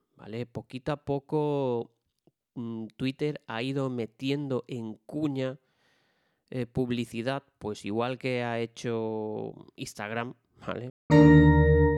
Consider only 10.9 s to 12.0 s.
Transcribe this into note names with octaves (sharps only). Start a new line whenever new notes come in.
D#2 D3 D4 A#4 A#5 A#6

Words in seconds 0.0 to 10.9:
¿vale? Poquito a poco mm, Twitter ha ido metiendo en cuña eh, publicidad, pues igual que ha hecho Instagram, ¿vale?